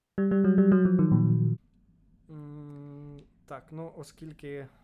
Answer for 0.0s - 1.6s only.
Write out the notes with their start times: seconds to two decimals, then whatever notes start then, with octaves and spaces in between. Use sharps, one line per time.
0.18 G3
0.31 G3
0.44 F#3
0.58 G3
0.72 F#3
0.85 F3
0.99 D#3
1.11 A#2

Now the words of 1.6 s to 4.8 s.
Так, ну оскільки